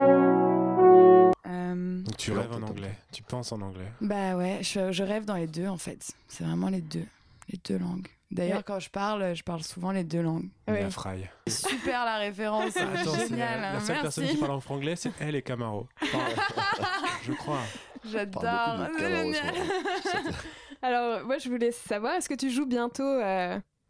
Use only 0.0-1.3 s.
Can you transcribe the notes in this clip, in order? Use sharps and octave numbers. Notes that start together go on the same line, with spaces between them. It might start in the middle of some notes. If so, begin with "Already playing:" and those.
Already playing: B2 F#3 C#4
E4
A2 F#3 F#4